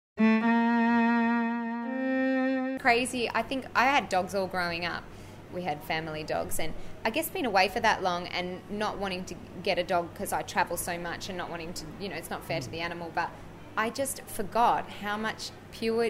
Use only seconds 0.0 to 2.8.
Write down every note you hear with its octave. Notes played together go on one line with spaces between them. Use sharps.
A3
A#3
C4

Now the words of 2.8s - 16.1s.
crazy. I think I had dogs all growing up. We had family dogs, and I guess being away for that long and not wanting to get a dog because I travel so much and not wanting to, you know, it's not fair to the animal, but I just forgot how much pure